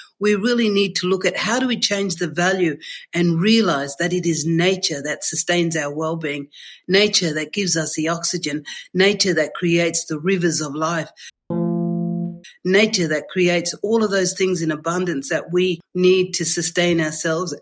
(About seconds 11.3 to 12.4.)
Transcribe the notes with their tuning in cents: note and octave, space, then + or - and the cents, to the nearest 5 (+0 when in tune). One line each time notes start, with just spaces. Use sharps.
F3 -35 A3 +0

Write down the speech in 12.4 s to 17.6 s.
nature that creates all of those things in abundance that we need to sustain ourselves